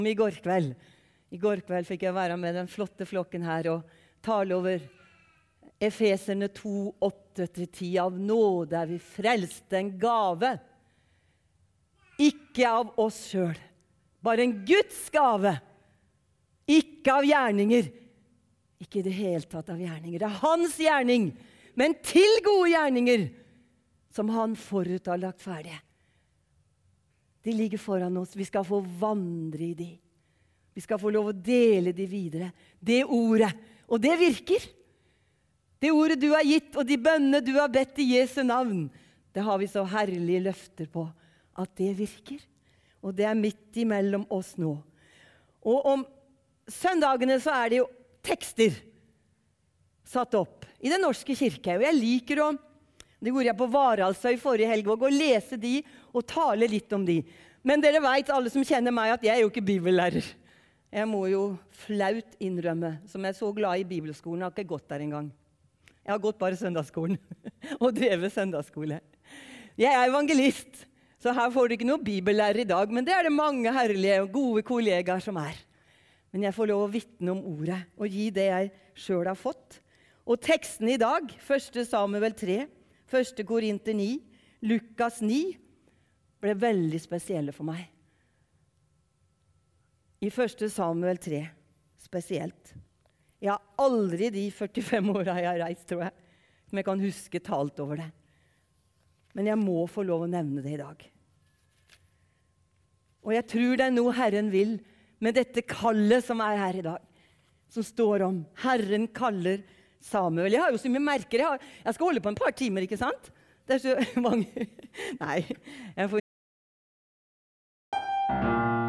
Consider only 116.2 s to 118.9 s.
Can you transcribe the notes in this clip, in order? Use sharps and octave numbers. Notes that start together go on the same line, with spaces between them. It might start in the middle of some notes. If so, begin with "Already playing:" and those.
G5
C2
A#2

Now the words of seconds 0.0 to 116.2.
om i går kveld. I går kveld fikk jeg være med den flotte flokken her og tale over Efeserne 2, 8-10. Av nåde er vi frelst, en gave. Ikke av oss sjøl, bare en Guds gave. Ikke av gjerninger. Ikke i det hele tatt av gjerninger. Det er hans gjerning, men til gode gjerninger som han forut har lagt ferdige. De ligger foran oss. Vi skal få vandre i de. Vi skal få lov å dele de videre. Det ordet. Og det virker. Det ordet du har gitt, og de bønnene du har bedt i Jesu navn, det har vi så herlige løfter på at det virker. Og det er midt imellom oss nå. Og om søndagene så er det jo tekster satt opp i Den norske kirke. Og jeg liker å det gjorde jeg på Varaldsøy forrige helg òg, å lese de og tale litt om de. Men dere veit, alle som kjenner meg, at jeg er jo ikke bibellærer. Jeg må jo flaut innrømme, som jeg er så glad i bibelskolen, jeg har ikke gått der engang. Jeg har gått bare søndagsskolen og drevet søndagsskole. Jeg er evangelist, så her får du ikke noe bibellærer i dag, men det er det mange herlige og gode kollegaer som er. Men jeg får lov å vitne om ordet og gi det jeg sjøl har fått. Og tekstene i dag, 1. Samuel 3, 1. Korinter 9, Lukas 9, ble veldig spesielle for meg. I 1. Samuel 3 spesielt. Jeg har aldri de 45 åra jeg har reist, tror jeg, som jeg kan huske talt over det. Men jeg må få lov å nevne det i dag. Og jeg tror det er noe Herren vil med dette kallet som er her i dag. Som står om 'Herren kaller Samuel'. Jeg har jo så mye merker. Jeg, har, jeg skal holde på en par timer, ikke sant? Det er så mange Nei, jeg får